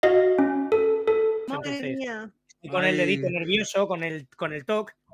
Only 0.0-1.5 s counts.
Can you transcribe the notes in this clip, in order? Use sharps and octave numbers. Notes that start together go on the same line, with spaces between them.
F#4 D#5 F5
C#4
A4
A4